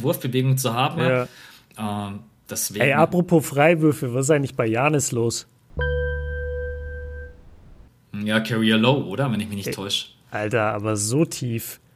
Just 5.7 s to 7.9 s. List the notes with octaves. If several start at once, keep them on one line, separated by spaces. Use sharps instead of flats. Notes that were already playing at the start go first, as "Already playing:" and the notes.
D2 B4 G6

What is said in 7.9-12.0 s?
Ja, Career Low, oder? Wenn ich mich nicht täusche. Alter, aber so tief.